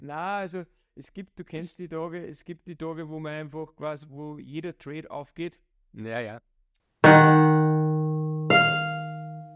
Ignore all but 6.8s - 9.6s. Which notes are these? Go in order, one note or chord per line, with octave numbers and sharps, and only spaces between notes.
D#3 F#5
F5